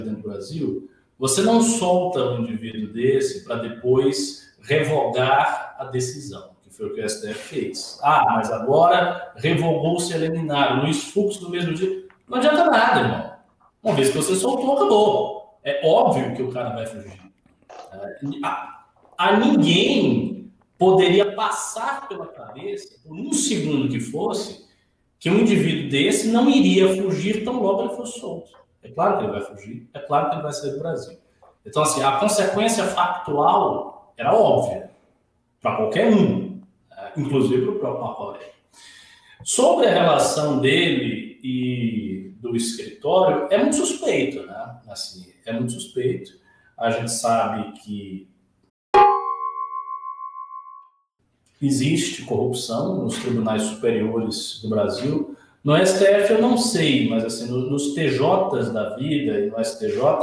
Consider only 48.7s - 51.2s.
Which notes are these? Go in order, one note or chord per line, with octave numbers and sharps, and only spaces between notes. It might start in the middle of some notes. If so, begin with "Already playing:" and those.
G4 A#4 G#5 C6 C#6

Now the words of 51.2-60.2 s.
existe corrupção nos tribunais superiores do Brasil. No STF eu não sei, mas assim, nos TJs da vida e no STJ,